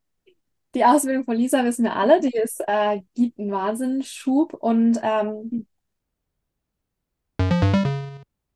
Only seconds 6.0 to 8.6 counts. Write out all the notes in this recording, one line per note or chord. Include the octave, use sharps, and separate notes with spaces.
F#2
F3
G2
G3
C#3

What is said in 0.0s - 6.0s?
die Ausbildung von Lisa wissen wir alle, die ist, äh, gibt einen Wahnsinnsschub und ähm,